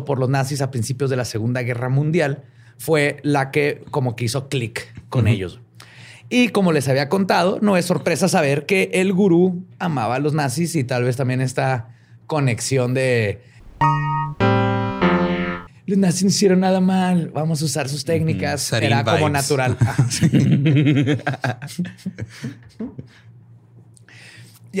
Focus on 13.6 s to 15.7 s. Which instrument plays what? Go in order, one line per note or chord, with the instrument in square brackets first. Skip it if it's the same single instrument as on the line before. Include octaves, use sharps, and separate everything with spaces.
[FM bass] D3 [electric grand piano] A#5 C#6 D#6
[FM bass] A2 [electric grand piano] G3 C4
[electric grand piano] F2 F3 [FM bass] F#3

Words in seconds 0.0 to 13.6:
por los nazis a principios de la Segunda Guerra Mundial, fue la que como que hizo clic con ellos. Y como les había contado, no es sorpresa saber que el gurú amaba a los nazis y tal vez también esta conexión de